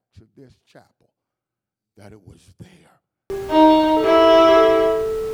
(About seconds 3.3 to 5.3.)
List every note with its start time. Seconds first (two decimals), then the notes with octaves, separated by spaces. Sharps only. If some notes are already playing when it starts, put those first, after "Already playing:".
Already playing: G4
3.51 D#4
3.97 A4
4.04 E4 G4
4.31 G4
4.49 G4
4.57 A4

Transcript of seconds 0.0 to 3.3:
to this chapel, that it was there.